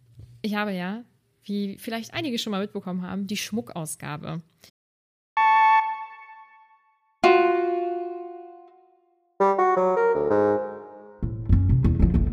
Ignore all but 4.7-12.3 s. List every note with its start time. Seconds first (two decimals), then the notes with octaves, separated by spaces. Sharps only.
5.37 A5 C#6
7.24 F4 F#4
9.40 G3
9.58 F#4
9.77 F#3
9.96 A#4
10.14 D2
10.29 G#2
11.23 A2
11.49 F#2 C#4
11.69 C3
11.84 E2
12.00 C#3 F3
12.14 G1 E2